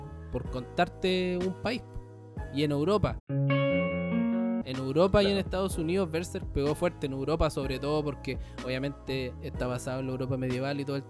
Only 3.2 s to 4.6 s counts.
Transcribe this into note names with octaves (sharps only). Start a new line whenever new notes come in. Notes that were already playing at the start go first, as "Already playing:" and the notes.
C#3
C#4 C#5
F2
F2
A#3
F#3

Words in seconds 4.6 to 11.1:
En Europa y en Estados Unidos Berserk pegó fuerte. En Europa sobre todo porque obviamente está basado en la Europa medieval y todo el